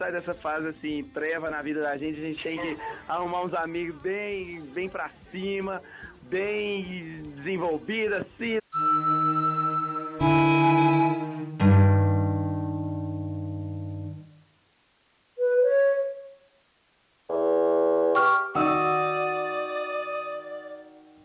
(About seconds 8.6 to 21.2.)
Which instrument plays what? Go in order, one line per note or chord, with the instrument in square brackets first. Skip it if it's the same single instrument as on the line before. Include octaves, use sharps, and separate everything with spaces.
[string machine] D#3 [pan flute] E6
[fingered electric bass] D3 [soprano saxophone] E4 [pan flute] G#5
[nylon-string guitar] G2 D#3
[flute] B4
C#5
[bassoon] E2
[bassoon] G4 [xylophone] C#6 F6
[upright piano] D#3 E6 [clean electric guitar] F#4 [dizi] D5 [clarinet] D#6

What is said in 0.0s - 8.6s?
sai dessa fase assim, treva na vida da gente, a gente tem que arrumar uns amigos bem, bem pra cima, bem desenvolvidos, assim,